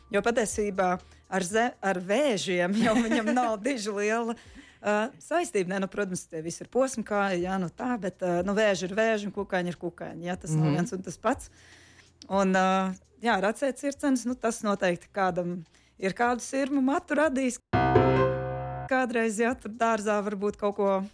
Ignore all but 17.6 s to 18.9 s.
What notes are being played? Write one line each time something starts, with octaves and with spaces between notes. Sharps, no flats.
C2
C3
C5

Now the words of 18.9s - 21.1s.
kādreiz, ja tur dārzā varbūt kaut ko